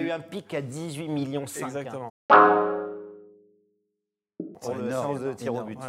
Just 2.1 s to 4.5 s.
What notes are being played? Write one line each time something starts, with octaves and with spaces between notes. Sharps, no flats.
G#2 F#3 G#3 C#4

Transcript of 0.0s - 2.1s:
but. eu un pic à 18 millions 5 Exactement.